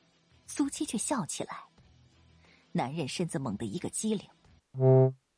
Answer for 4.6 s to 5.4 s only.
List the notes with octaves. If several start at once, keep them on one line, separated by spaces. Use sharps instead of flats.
C3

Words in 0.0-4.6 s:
苏七却笑起来。男人身子猛地一个机灵，